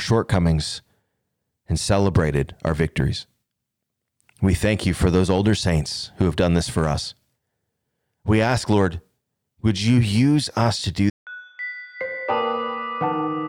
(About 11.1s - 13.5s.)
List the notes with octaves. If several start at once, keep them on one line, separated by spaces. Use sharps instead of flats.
F#6
B6
C5 C7
A#3 B4 D5 G5 A5 D6 D#6 D#7
D#3 B4 F#5 A5